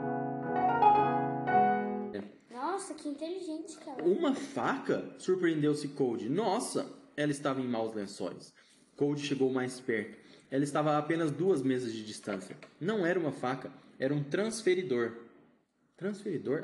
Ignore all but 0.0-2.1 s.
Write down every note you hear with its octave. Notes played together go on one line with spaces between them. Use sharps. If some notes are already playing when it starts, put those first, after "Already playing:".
Already playing: C#3 E3 B3
C#3 E3 B3
F#4 F#5
A#4 A#5
G#4 G#5
C#3 E3 B3 G#4 G#5
B2 G#3 B3 F#4 F#5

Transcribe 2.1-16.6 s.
ele. é. Nossa, que inteligente que ela é. Uma faca? Surpreendeu-se Cold. Nossa! Ela estava em maus lençóis. Cold chegou mais perto. Ela estava a apenas duas mesas de distância. Não era uma faca, era um transferidor. Transferidor?